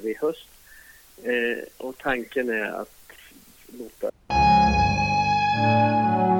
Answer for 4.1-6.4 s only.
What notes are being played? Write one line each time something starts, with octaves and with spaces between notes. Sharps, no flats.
C#2 F3 G#5
G1
A2 D4
F#3